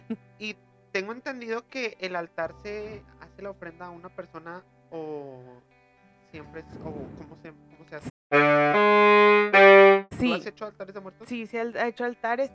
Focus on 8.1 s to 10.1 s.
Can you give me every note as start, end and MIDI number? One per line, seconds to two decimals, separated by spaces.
8.33 8.72 50
8.74 9.43 56
9.53 9.94 55